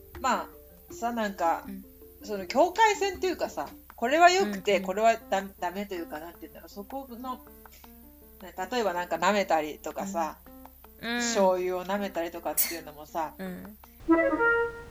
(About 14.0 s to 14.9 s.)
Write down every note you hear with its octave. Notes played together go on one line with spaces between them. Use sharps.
E4
E5
C#5
D#4
A#4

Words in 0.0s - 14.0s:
まあ、さ、なんか、うん。その境界線っていうかさ、これは良くて、うん。うんこれはダダメというかなって言うんだろう、そこの、ね例えばなんか舐めたりとかさ、うん。醤油を舐めたりとかっていうのもさ、うん。